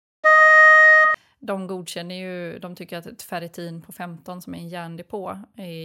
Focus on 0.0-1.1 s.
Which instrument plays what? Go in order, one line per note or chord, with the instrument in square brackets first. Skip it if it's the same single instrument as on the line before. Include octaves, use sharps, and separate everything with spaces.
[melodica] D#5